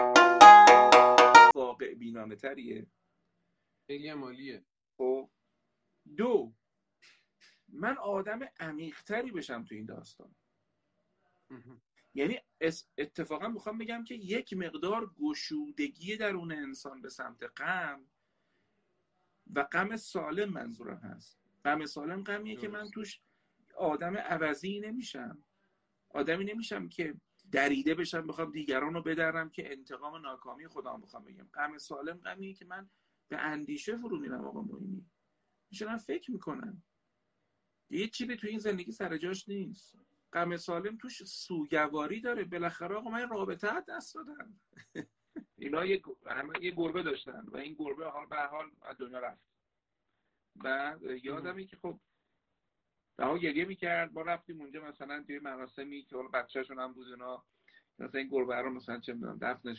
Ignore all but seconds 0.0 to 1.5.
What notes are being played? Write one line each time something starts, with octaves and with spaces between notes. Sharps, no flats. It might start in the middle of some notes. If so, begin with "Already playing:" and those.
Already playing: B2
F4
G#3 G#4
B2
B2
B2
A#4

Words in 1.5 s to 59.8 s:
واقع بینانه تریه. خیلی مالیه خب. دو من آدم عمیقتری بشم تو این داستان. یعنی اتفاقا می‌خوام بگم که یک مقدار گشودگی درون انسان به سمت غم و غم سالم منظورم هست. غم سالم غمیه که من توش آدم عوضی نمیشم. آدمی نمیشم که دریده بشم بخوام دیگران رو بدرم که انتقام ناکامی خودم بخوام بگم. غم سالم غمیه که من به اندیشه فرو میرم آقا موینی. میشنم فکر می‌کنم. یه چیزی تو این زندگی سر جاش نیست. غم سالم توش سوگواری داره. بالاخره آقا من رابطه دست دادم. اینا یه همه یه گربه داشتن و این گربه حال به حال از دنیا رفت. بعد یادم که خب ها گریه می‌کرد ما رفتیم اونجا مثلا توی مراسمی که حالا بچه‌شون هم بود اونا مثلا این گربه رو مثلا چه می‌دونم دفنش